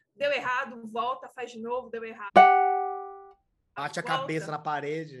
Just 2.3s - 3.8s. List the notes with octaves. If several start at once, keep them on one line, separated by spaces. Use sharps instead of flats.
G4 F#5